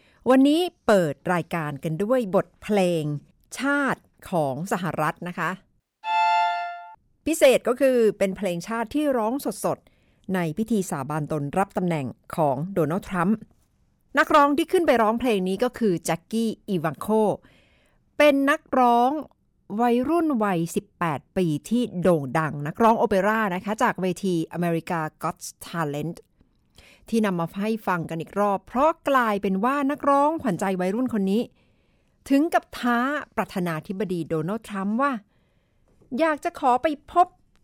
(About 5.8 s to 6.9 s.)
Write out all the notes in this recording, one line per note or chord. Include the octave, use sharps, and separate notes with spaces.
F5 A5